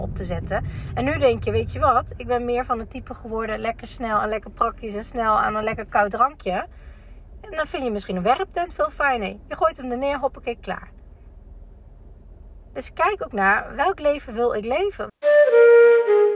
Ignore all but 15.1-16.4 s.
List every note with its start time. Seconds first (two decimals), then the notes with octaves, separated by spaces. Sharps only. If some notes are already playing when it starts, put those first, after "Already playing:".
15.24 D5
15.46 C5
15.51 A#4
16.07 G#4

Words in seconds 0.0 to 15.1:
op te zetten. En nu denk je, weet je wat, ik ben meer van het type geworden, lekker snel en lekker praktisch en snel aan een lekker koud drankje. En dan vind je misschien een werptent veel fijner. Je gooit hem er neer, hoppakee, klaar. Dus kijk ook naar welk leven wil ik leven?